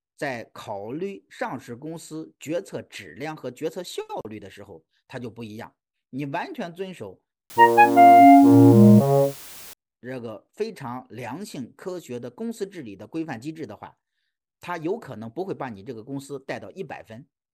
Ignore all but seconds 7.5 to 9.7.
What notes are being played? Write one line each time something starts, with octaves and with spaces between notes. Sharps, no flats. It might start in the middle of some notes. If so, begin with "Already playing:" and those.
A#2 A#5
G#5
C#4
F5
C#4
A#2
G#3
C#3